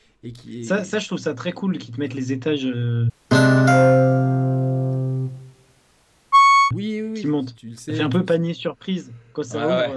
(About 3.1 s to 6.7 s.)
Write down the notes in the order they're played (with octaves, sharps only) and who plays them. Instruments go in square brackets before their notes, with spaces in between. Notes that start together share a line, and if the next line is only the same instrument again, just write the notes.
[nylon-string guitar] C3 [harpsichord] G#3 D4 A5
[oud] F3 [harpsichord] F5
[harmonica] C#6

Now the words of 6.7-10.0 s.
oui, oui, qui montent. Tu le sais. un peu panier surprise quand ça ouvre.